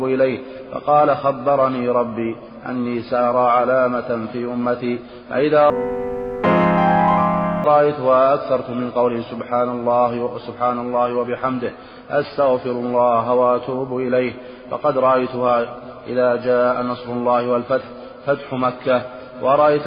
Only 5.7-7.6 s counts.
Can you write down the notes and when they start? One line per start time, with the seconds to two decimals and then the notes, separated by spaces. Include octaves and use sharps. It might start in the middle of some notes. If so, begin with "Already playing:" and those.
Already playing: C3 G3 B3
6.44 G#2 F3 G#3 C4 C6
6.78 G5
6.88 G#5
6.97 B5
7.08 C6
7.18 D6